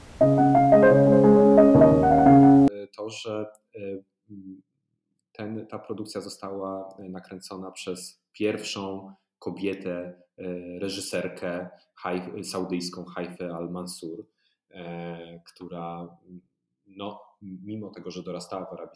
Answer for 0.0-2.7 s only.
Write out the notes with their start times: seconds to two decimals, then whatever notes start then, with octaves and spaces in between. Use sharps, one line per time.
0.21 C#3 D#5
0.38 C#3 F#5
0.55 C#3 F5
0.72 G#3 D#5
0.82 C5
0.89 C#3 C#5
1.06 G#3
1.12 C5
1.23 G#3
1.35 C#5
1.40 C#4
1.57 C#4 D#5
1.74 D#2
1.81 D#5
1.91 D#2
2.03 F#5
2.09 C#4 F5
2.18 F#5
2.26 C#3 F5
2.43 C#4 F#5